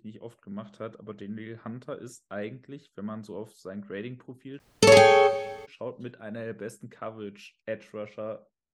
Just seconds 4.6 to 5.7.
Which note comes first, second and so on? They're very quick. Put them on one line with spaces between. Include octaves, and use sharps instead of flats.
A4 C#5 G#4 G5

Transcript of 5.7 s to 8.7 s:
schaut, mit einer der besten Coverage-Edge-Rusher